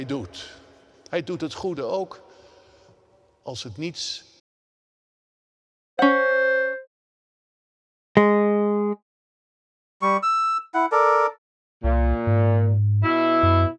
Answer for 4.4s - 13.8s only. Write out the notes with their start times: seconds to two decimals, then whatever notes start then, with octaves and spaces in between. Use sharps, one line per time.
5.99 C#4 C5 F#5
8.17 G#3
10.02 G3 C#6
10.23 E6
10.74 E4 F#5
10.92 A4 A#4 D5
11.84 C2 A#2
12.27 G#2
13.04 B2 E4
13.43 F#2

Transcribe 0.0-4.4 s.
doet. Hij doet het goede ook als het niets